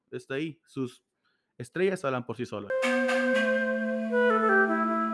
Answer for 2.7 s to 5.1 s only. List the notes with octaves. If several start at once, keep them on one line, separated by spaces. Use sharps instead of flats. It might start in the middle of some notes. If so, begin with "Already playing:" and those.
Already playing: C5
B3
B3
A3
B4
A4
A4
G4
E4
E4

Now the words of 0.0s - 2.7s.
está ahí. Sus estrellas hablan por sí solo,